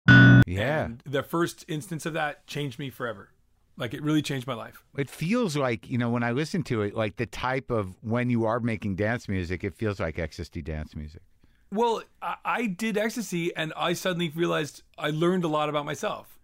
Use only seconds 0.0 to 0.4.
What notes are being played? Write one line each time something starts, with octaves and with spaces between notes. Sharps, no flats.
B2 F#3 A#3 C#4 F#6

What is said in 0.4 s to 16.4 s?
Yeah. and the first instance of that changed me forever. Like it really changed my life. It feels like you know when I listen to it, like the type of when you are making dance music, it feels like ecstasy dance music. Well, I, I did ecstasy, and I suddenly realized I learned a lot about myself.